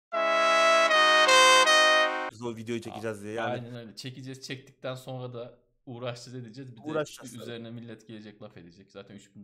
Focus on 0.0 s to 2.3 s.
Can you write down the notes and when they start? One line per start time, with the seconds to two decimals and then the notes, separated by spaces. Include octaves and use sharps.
0.14 G#3 C#4 E4 E5
0.90 G#3 D#4 F#4 D#5
1.27 C5
1.65 C4 D#4 F#4 D#5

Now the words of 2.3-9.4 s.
biz o videoyu çekeceğiz diye. Yani aynen öyle. Çekeceğiz. Çektikten sonra da uğraşacağız edeceğiz. Bir de uğraşacağız tabii. üzerine millet gelecek laf edecek. Zaten 3000